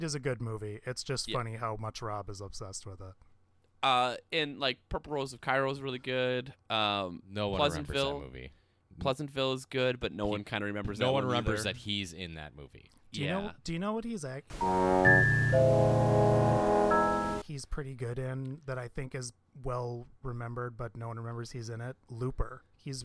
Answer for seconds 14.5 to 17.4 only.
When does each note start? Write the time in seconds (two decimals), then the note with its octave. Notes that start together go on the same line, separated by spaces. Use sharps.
14.61 F#2 A#5
15.05 A#2 D3 G#6 A6
15.53 E2 G#2 G#3 C5 E5
16.91 A#5 E6 G#6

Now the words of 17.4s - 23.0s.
he's pretty good in that I think is well remembered, but no one remembers he's in it? Looper. He's